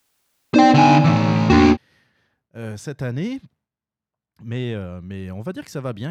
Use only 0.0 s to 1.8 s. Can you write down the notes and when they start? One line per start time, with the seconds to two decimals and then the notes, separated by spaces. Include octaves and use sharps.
0.54 B3 D#4 C5 D5 G5
0.74 D3 G#5
1.04 A2 E3 E6
1.50 E2 A#3 D4 F#4 G5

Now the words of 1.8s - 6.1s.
cette année mais, euh, mais on va dire que ça va bien.